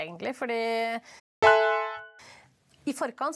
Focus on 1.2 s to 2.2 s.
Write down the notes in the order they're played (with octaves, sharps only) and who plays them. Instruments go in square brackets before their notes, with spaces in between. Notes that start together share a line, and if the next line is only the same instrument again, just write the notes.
[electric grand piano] A4 E5 G#5 C6 F#6